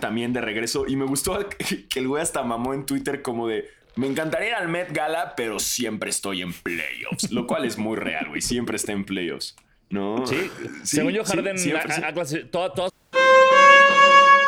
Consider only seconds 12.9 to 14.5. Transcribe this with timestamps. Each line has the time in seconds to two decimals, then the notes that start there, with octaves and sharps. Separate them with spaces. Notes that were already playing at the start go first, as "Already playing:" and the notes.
13.15 C5
13.53 C#5
13.92 C#5